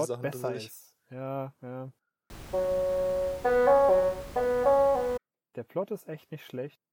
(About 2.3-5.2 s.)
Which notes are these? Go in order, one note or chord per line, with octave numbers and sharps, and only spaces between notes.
F#3
B3
C#4
F#3
B3
C#4
B3